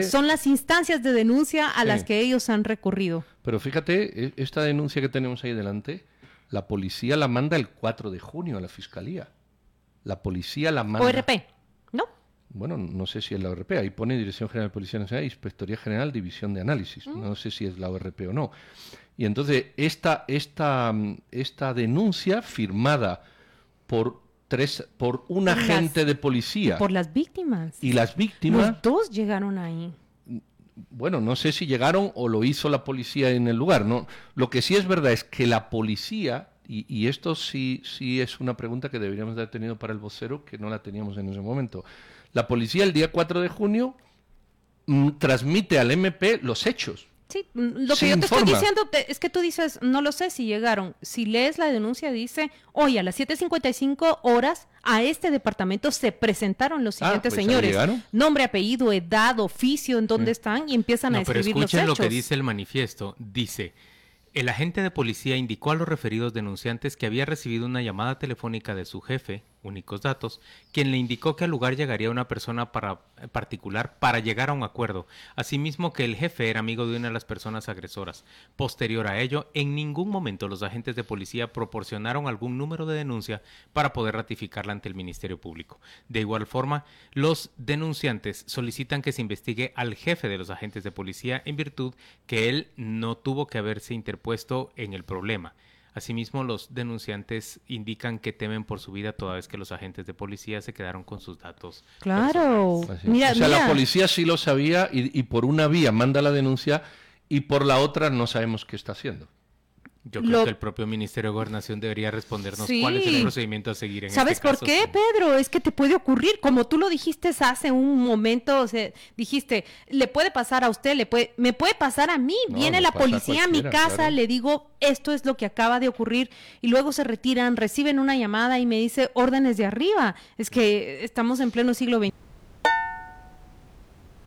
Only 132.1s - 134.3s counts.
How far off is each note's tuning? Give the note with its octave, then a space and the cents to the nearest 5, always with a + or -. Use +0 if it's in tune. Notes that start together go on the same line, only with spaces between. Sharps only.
F#5 +0 A5 +40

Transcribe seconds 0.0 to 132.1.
son las instancias de denuncia a las que ellos han recurrido. Pero fíjate, e, esta denuncia que tenemos ahí delante, la policía la manda el 4 de junio a la fiscalía. La policía la manda. ORP. Bueno, no sé si es la ORP, ahí pone Dirección General de Policía Nacional, Inspectoría General, División de Análisis. Mm. No sé si es la ORP o no. Y entonces, esta, esta, esta denuncia firmada por tres por un agente de policía. Por las víctimas. Y las víctimas. Los dos llegaron ahí. Bueno, no sé si llegaron o lo hizo la policía en el lugar. No, lo que sí es verdad es que la policía y, y, esto sí, sí es una pregunta que deberíamos haber tenido para el vocero, que no la teníamos en ese momento. La policía el día 4 de junio mm, transmite al MP los hechos. Sí, mm, lo que yo te estoy diciendo es que tú dices, no lo sé si llegaron. Si lees la denuncia, dice, hoy a las 7.55 horas a este departamento se presentaron los ah, siguientes pues señores. Nombre, apellido, edad, oficio, en dónde están y empiezan a escribir pero escuchen lo que dice el manifiesto. Dice, el agente de policía indicó a los referidos denunciantes que había recibido una llamada telefónica de su jefe, únicos datos, quien le indicó que al lugar llegaría una persona para, eh, particular para llegar a un acuerdo, asimismo que el jefe era amigo de una de las personas agresoras. Posterior a ello, en ningún momento los agentes de policía proporcionaron algún número de denuncia para poder ratificarla ante el Ministerio Público. De igual forma, los denunciantes solicitan que se investigue al jefe de los agentes de policía en virtud que él no tuvo que haberse interpuesto en el problema. Asimismo, los denunciantes indican que temen por su vida toda vez que los agentes de policía se quedaron con sus datos. Claro. Mira, o sea, la policía sí lo sabía y, y por una vía manda la denuncia y por la otra no sabemos qué está haciendo. Yo creo que el propio Ministerio de Gobernación debería respondernos cuál es el procedimiento a seguir en ¿Sabes este por qué, Pedro? Es que te puede ocurrir, como tú lo dijiste hace un momento, o sea, dijiste, le puede pasar a usted, le puede, me puede pasar a mí. Viene la policía a, mi casa, le digo, esto es lo que acaba de ocurrir, y luego se retiran, reciben una llamada y me dice órdenes de arriba. Es que estamos en pleno siglo XXI.